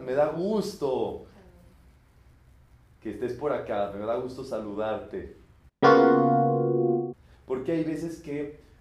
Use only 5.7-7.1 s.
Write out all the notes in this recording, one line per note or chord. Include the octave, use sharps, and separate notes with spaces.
C#3 A#3 B3 F4 F#4